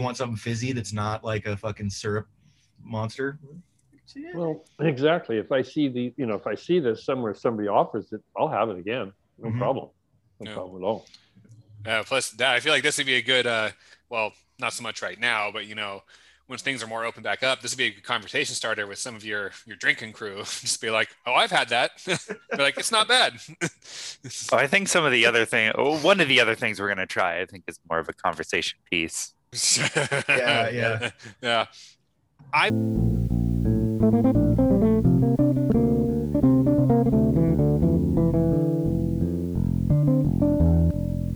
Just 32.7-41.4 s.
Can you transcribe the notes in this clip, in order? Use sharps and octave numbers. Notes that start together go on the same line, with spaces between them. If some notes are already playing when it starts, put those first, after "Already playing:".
Already playing: A2 C4
A#1
A#1
A2
A2 A3
A#3
C4
A#1 D4
C4
A#1 G3
A3
C3 F3
A#3
C3 D4
D4
A3
D2 A#3
D2
D4
C3 C4
D4
C3
A#3
A#3
D2 A3
E3
D2
D3
F2 E3
F1 E3
E3
D3
F1
F2
F1
D3 D4
C4
F1
D4
E2
F1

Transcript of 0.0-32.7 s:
want something fizzy that's not like a fucking syrup monster. So, yeah. Well, exactly. If I see the, you know, if I see this somewhere, somebody offers it, I'll have it again. No Mhm. problem. No Yeah. problem at all. Uh, plus, that, I feel like this would be a good. Uh, well, not so much right now, but you know, when things are more open back up, this would be a good conversation starter with some of your your drinking crew. Just be like, "Oh, I've had that." be like, "It's not bad." Oh, I think some of the other thing, oh, one of the other things we're gonna try, I think, is more of a conversation piece. Yeah, yeah. yeah. I